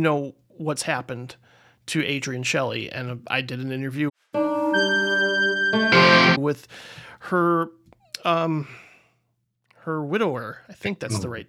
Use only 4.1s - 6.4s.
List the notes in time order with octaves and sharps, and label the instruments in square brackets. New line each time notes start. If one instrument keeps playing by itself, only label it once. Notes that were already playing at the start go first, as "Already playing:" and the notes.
[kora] D4 [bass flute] D#4
[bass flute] G3 [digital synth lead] G6
[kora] A3
[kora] C3 C4 G5 [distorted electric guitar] F3 G4 [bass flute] C5